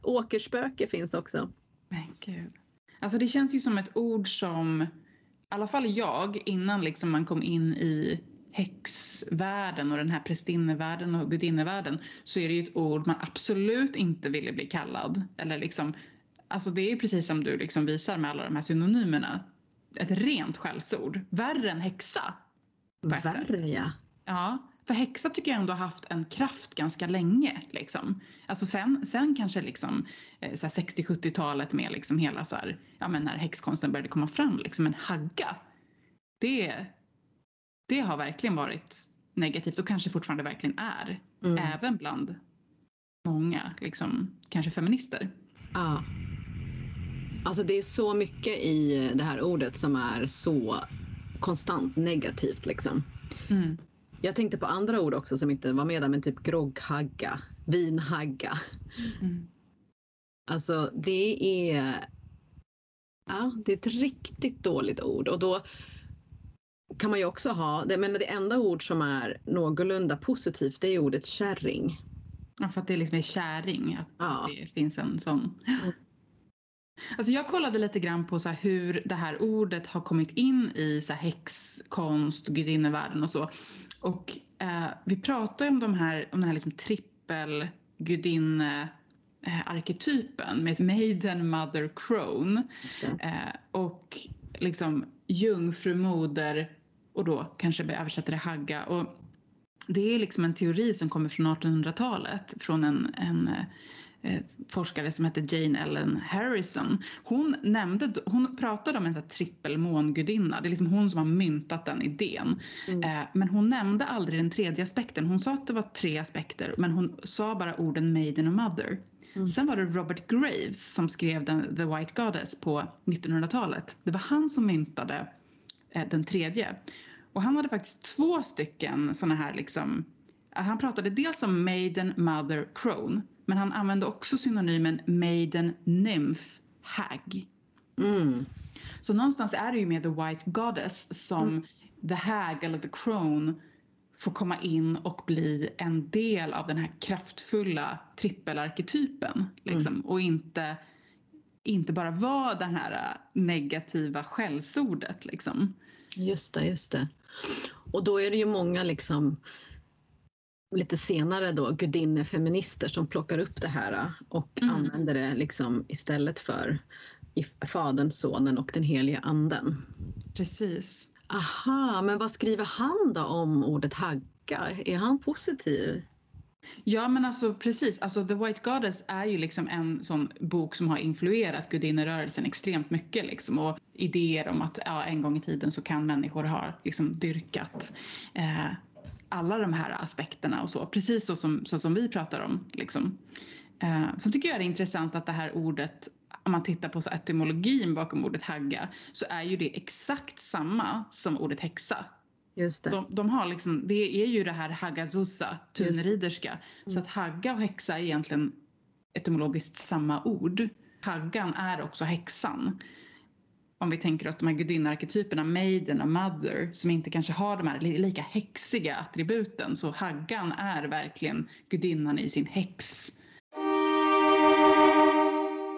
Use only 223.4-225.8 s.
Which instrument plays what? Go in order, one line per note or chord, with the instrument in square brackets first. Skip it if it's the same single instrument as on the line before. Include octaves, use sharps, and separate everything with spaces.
[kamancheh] D#4 G4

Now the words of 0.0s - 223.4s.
Åkerspöke finns också. Men gud. Alltså det känns ju som ett ord som, i alla fall jag, innan liksom man kom in i häxvärlden och den här prästinnevärlden och gudinnevärlden så är det ju ett ord man absolut inte ville bli kallad. Eller liksom, alltså det är precis som du liksom visar med alla de här synonymerna. Ett rent skällsord. Värre än häxa. Värre ja. Ja, för häxa tycker jag ändå har haft en kraft ganska länge. Liksom. Alltså sen, sen kanske liksom, eh, 60-70-talet med liksom hela så här, ja, men när häxkonsten började komma fram. Liksom, men hagga, det, det har verkligen varit negativt och kanske fortfarande verkligen är. Mm. Även bland många, liksom, kanske feminister. Ja. Alltså det är så mycket i det här ordet som är så konstant negativt liksom. Mm. Jag tänkte på andra ord också som inte var med där men typ grogghagga, vinhagga. Mm. Alltså det är Ja, det är ett riktigt dåligt ord och då kan man ju också ha, det, men det enda ord som är någorlunda positivt det är ordet kärring. Ja, för att det liksom är käring, att Ja. det finns en sån. Mm. Alltså jag kollade lite grann på så hur det här ordet har kommit in i så här häxkonst gudinnevärlden och så. Och eh, vi pratar ju om, de här, om den här liksom trippel gudinne eh, arketypen med maiden, mother, crone. Eh, och liksom jungfru, moder och då kanske vi översätter det hagga. Och det är liksom en teori som kommer från 1800-talet från en, en eh, forskare som heter Jane Ellen Harrison. Hon, nämnde, hon pratade om en trippelmångudinna. Det är liksom hon som har myntat den idén. Mm. Eh, men hon nämnde aldrig den tredje aspekten. Hon sa att det var tre aspekter men hon sa bara orden maiden och mother. Mm. Sen var det Robert Graves som skrev den, The White Goddess på 1900-talet. Det var han som myntade eh, den tredje. Och han hade faktiskt två stycken såna här liksom han pratade dels om maiden, mother, crone men han använde också synonymen maiden, nymph, hag. Mm. Så någonstans är det ju med the white goddess som Mm. the hag eller the crone får komma in och bli en del av den här kraftfulla trippelarketypen. Liksom, och inte, inte bara vara det här äh, negativa skällsordet. Liksom. Just det, just det. Och då är det ju många liksom lite senare då gudinnefeminister som plockar upp det här och Mm. använder det liksom istället för i Fadern, Sonen och den heliga Anden. Precis. Aha, men vad skriver han då om ordet hagga? Är han positiv? Ja men alltså precis, alltså The White Goddess är ju liksom en sån bok som har influerat gudinnerörelsen extremt mycket liksom och idéer om att ja, en gång i tiden så kan människor ha liksom dyrkat eh, alla de här aspekterna och så, precis så som, så som vi pratar om liksom. Eh, så tycker jag det är intressant att det här ordet om man tittar på så etymologin bakom ordet hagga så är ju det exakt samma som ordet häxa. Just det. De, de har liksom, det är ju det här haggazusa, tunriderska. Så att hagga och häxa är egentligen etymologiskt samma ord. Haggan är också häxan. Om vi tänker oss de här gudinnarketyperna, maiden och mother, som inte kanske har de här li- lika häxiga attributen. Så haggan är verkligen gudinnan i sin häx,